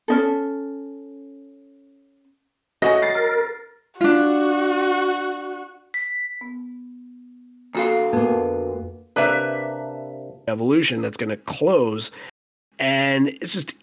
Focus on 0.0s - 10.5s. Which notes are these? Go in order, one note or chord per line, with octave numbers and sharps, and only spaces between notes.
C#4 D#4 A4
A3 C#4 F#4 D#5 A#6
A6 C7
A#4
D4 F4 F#4
B6
B3
D2 A#3 F#4 A4 F5
F2 A#3 B3
C3 A#3 D4 B4 E5